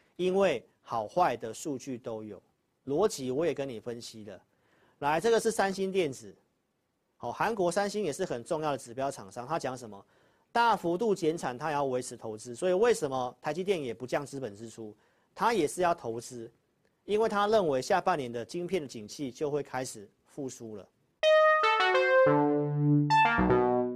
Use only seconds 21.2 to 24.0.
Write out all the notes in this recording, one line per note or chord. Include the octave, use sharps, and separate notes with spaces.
D#5
A4
F#4
C5
D3
A5
A#3
B1
B2